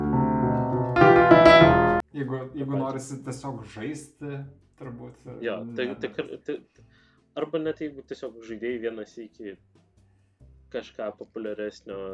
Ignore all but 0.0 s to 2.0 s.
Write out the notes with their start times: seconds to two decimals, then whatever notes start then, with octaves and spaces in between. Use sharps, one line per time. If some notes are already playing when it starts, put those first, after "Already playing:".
Already playing: D2
0.13 C3
0.42 B2
0.72 B2
0.96 F4
1.01 E3 G4
1.16 F4
1.31 E3 E4
1.45 E4
1.60 E1 F4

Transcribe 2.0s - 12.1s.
Jeigu, jeigu norisi tiesiog žaisti, turbūt. Jo, tai, tai, tai, arba net jeigu tiesiog žaidėjai vienas iki kažką populiaresnio,